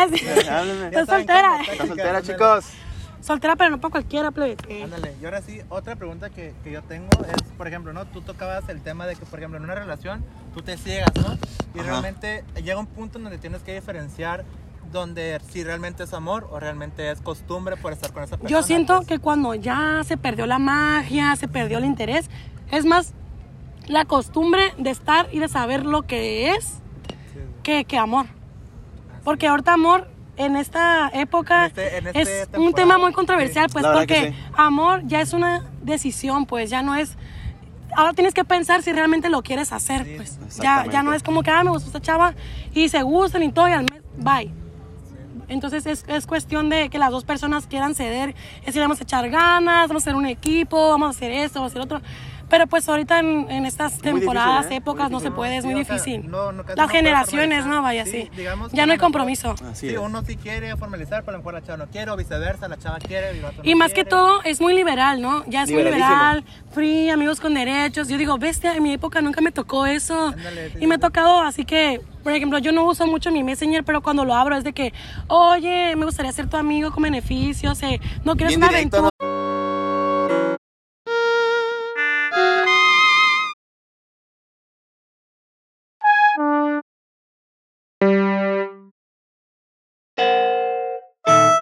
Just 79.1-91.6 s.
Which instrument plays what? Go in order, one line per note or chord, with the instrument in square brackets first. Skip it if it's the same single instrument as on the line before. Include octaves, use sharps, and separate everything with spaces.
[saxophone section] G2 C#5
E3 F#3 C#4
[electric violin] A#4
[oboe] D4
[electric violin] F#4 F5 [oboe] G#4
[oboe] C6 [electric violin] D#6
[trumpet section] G#5
D4
[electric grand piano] G3
[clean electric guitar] A#4 C5 F#5
[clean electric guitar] A#2 D#3 A4 [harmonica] E5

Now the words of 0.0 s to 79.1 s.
Sí. Háblenme. Ya Estoy saben soltera. cómo, Está soltera, chicos. Soltera, pero no para cualquiera, plebe. Ándale, y ahora sí, otra pregunta que, que yo tengo es, por ejemplo, ¿no? Tú tocabas el tema de que, por ejemplo, en una relación tú te ciegas, ¿no? Y Ajá. realmente llega un punto en donde tienes que diferenciar donde si realmente es amor o realmente es costumbre por estar con esa persona. Yo siento pues. que cuando ya se perdió la magia, se perdió el interés, es más la costumbre de estar y de saber lo que es Sí, que, que amor. Porque ahorita amor en esta época En este- en este es un temporada, tema muy controversial, sí. pues porque amor ya es una decisión, pues ya no es... Ahora tienes que pensar si realmente lo quieres hacer, Sí, pues. Ya, ya no es como que, ah, me gusta esta chava y se gustan y todo y al mes, bye. Entonces es, es cuestión de que las dos personas quieran ceder, es decir, vamos a echar ganas, vamos a hacer un equipo, vamos a hacer esto, vamos a hacer otro. Pero pues ahorita en, en estas muy temporadas, difícil, ¿eh? épocas, no se puede, es Sí, muy difícil. no- no- Las generaciones. ¿no? Vaya, Sí, sí. digamos que Ya no hay compromiso. Así Sí, uno sí quiere formalizar, pero a lo mejor la chava no quiere, o viceversa, la chava quiere y no Y más que quiere. todo, es muy liberal, ¿no? Ya es muy liberal, free, amigos con derechos. Yo digo, bestia, en mi época nunca me tocó eso. Ándale, sí, y me ha tocado, así que, por ejemplo, yo no uso mucho mi Messenger, pero cuando lo abro es de que, oye, me gustaría ser tu amigo con beneficios, eh, no quieres Bien una directo, ¿no?